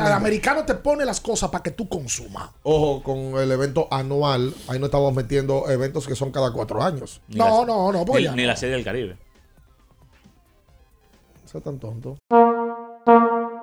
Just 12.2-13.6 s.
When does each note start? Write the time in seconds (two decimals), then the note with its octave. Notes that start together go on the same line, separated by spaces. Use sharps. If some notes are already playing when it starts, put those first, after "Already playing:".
12.32 A#3
13.07 A#3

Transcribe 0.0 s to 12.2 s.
sea, el americano te pone las cosas para que tú consumas. Ojo, con el evento anual, ahí no estamos metiendo eventos que son cada cuatro años. Ni No, la- no, no, porque Ni, no. la serie del Caribe. Eso es tan tonto.